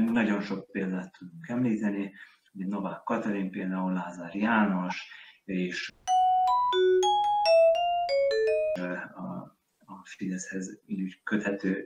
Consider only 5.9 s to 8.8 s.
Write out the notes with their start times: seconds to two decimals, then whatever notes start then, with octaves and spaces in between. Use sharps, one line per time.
6.08 F#5
6.47 B5
6.73 F#4
7.03 G#5
7.24 G#5
7.46 E5
7.75 F5
8.09 C#5
8.31 A4
8.47 D#5